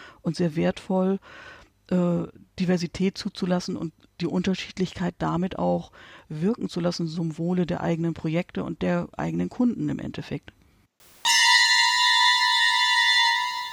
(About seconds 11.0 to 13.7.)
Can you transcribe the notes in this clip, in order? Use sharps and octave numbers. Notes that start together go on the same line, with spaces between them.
A#5 B5 A6 C7